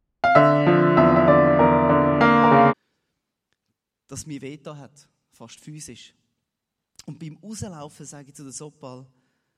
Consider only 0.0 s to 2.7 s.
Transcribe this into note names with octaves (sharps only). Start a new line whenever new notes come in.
F5
D3 E5
F3
E2 E5
E5
D3 D5
E2 A#4
D3
A#3 F5
A#4
C#3